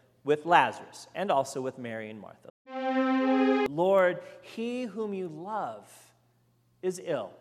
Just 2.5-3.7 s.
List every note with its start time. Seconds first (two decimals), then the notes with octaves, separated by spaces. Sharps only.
2.65 C4
3.18 G#4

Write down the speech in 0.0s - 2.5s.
with Lazarus and also with Mary and Martha.